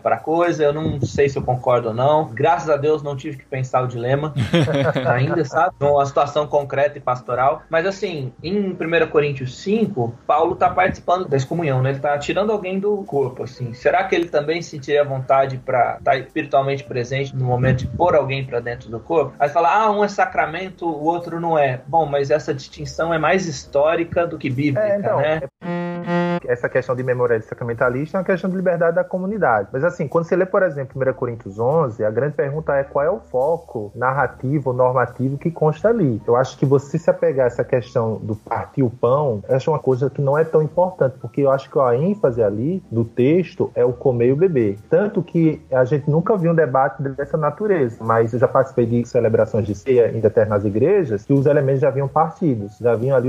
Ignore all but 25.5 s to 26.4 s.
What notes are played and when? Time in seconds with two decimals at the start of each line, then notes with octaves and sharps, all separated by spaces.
25.63 F3
26.05 F3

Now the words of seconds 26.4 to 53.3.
Essa questão de memorialismo sacramentalista é uma questão de liberdade da comunidade. Mas assim, quando você lê, por exemplo, 1 Coríntios 11, a grande pergunta é qual é o foco narrativo normativo que consta ali. Eu acho que você se apegar a essa questão do partir o pão, eu acho uma coisa que não é tão importante, porque eu acho que a ênfase ali do texto é o comer e o beber. Tanto que a gente nunca viu um debate dessa natureza, mas eu já participei de celebrações de ceia em determinadas igrejas que os elementos já vinham partidos, já vinham ali